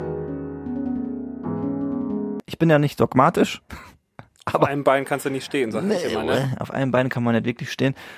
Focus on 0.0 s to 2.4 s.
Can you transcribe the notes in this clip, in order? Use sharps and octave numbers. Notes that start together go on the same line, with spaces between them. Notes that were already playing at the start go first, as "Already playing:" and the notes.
Already playing: E2 D#3 G#3 B3 F#4
C#4
B3
C#4
B3
A3
B3
G#2 E3 G#3 B3
C#4
C#4
B3
A3
G#3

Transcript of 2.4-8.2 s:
Ich bin ja nicht dogmatisch. Auf einem Bein kannst du nicht stehen, sag ich immer. Ne? Auf einem Bein kann man nicht wirklich stehen.